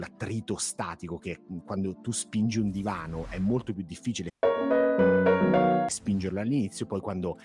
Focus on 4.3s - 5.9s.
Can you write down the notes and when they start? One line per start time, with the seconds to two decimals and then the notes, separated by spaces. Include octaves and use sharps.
4.43 A#4 C#5
4.56 A#3 C#4
4.70 B4 D#5
4.98 F#2 B4
5.26 A#4 C#5
5.40 D#3 F#3 B3 D#4
5.53 C#5 F5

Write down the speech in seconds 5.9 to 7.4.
spingerlo all'inizio, poi quando